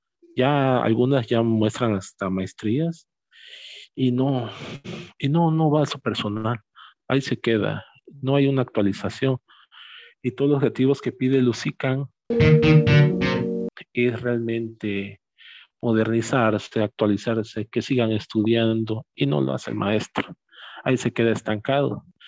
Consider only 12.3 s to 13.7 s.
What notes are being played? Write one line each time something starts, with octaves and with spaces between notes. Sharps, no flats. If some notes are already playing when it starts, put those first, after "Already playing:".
Already playing: A#3
D#3 A#3
D#3 D4
D3 F#3
F#3
C3
A#3